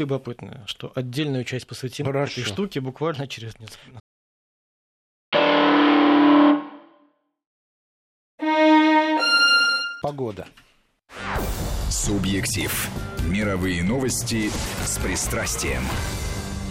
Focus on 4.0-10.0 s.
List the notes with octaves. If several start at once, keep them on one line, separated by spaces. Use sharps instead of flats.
E3 D4
D#4
F6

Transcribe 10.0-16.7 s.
Погода. Субъектив. Мировые новости с пристрастием.